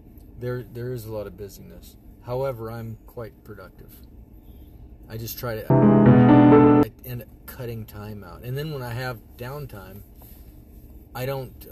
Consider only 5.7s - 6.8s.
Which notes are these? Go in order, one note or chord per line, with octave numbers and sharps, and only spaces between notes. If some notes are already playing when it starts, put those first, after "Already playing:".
Already playing: C3 E3 G#3 D4
G#3
B2
D4
A4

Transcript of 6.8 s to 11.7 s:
I end up cutting time out, and then when I have downtime, I don't.